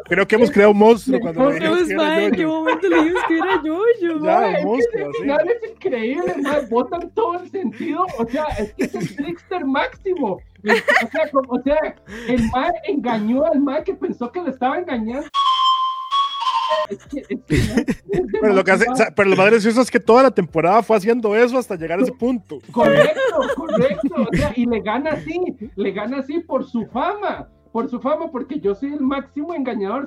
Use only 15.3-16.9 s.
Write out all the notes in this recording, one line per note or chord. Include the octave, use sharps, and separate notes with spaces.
C#6
C6
C#6
A#5
C6
A#5
C6
D#5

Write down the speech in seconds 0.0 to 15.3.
Creo que hemos creado un monstruo cuando le dijimos que ¿En qué momento le dijimos que era yo? yo ya, monstruo. Es final es increíble, madre. Botan todo el sentido. O sea, es que es el trickster máximo. O sea, como, o sea, el mae engañó al mae que pensó que le estaba engañando.